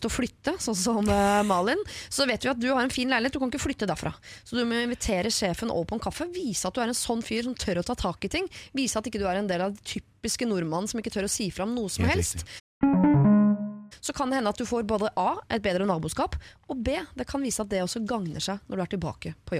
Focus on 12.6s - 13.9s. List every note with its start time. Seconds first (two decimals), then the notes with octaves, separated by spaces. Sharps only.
12.83 C#4
12.93 F#3
13.04 D4
13.14 C#3
13.24 G#3